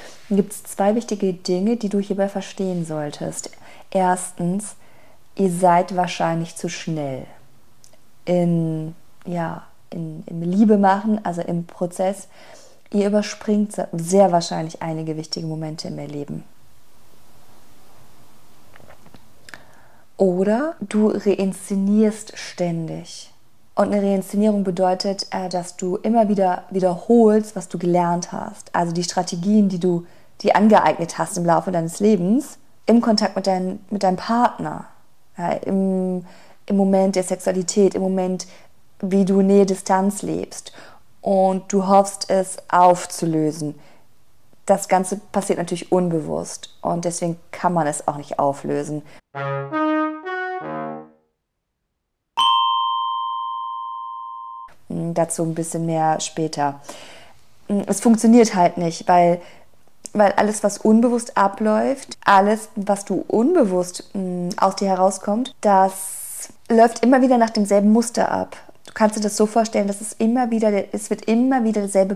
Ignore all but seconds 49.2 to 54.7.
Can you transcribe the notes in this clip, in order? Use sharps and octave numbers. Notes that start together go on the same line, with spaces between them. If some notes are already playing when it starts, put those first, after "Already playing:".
C#3
D#4
F#4
D#2
A#5 C6 G7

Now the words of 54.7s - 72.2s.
Hm, dazu ein bisschen mehr später. Hm, es funktioniert halt nicht, weil, weil alles, was unbewusst abläuft, alles, was du unbewusst hm, aus dir herauskommt, das läuft immer wieder nach demselben Muster ab. Du kannst dir das so vorstellen, dass es immer wieder, es wird immer wieder derselbe